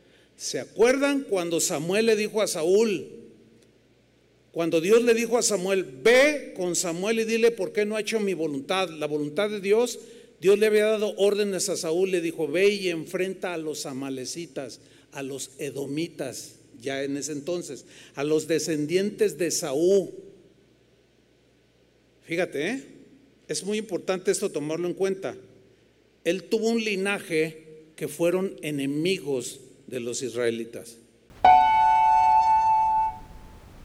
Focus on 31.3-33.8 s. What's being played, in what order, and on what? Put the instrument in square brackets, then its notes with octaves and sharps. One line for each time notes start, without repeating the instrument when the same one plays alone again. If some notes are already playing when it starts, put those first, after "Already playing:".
[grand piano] F#5 [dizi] A5